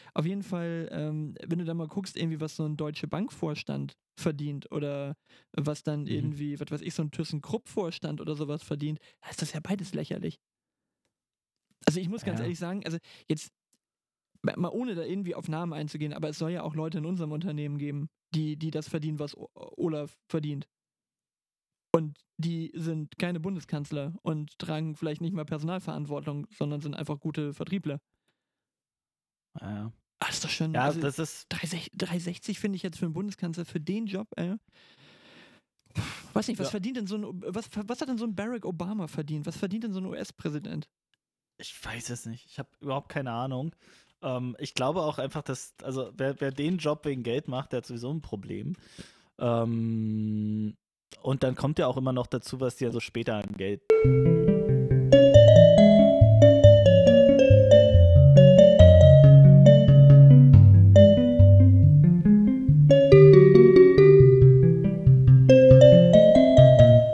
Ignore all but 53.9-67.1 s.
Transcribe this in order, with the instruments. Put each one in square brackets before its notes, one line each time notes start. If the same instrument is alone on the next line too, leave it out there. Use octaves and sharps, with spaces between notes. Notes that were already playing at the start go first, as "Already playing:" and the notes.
Already playing: [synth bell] A4
[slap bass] C3
E3
G3
C3
C3
[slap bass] C#4 [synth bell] C#5
[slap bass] A2 [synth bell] D5
[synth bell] D#5
[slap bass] E3 [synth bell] D5
[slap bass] G#3 [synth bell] E5
[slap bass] C#4
A2
[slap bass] C#4 [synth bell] D5
[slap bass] G#2 [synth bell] D5
[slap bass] F3 [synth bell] C#5
[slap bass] A#3 [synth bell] C#5
[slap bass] C#4
[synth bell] C5
[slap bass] G#2
[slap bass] A3 [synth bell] D5
[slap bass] F2
C#3
[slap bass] F#3 [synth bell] C#5
[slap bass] A3 [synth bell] D5
[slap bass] F2 [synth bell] D#5
[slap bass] C#3 [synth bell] D#5
[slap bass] C#3
F#3
[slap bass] A3 [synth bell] D5
[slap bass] C#3
C#3
B3
G2
E3
[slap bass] G#3 [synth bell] D5
[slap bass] B3
G2
C4
D3
F3
G#3
C4
D3
[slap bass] C#4 [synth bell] C#5
[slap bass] D3 [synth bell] G4
[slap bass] F#3 [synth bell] F#4
[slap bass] A#3 [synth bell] F#4
[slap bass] C#4 [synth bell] F#4
[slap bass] D3 [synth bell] G4
[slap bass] C3
C3
E3
G3
C3
C3
[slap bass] C4 [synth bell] C5
[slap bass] C3
[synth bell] D5
[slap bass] F3
[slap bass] A3 [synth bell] D#5
[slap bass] C4 [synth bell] E5
[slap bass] C3 [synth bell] D#5
[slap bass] A#2 [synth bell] D#5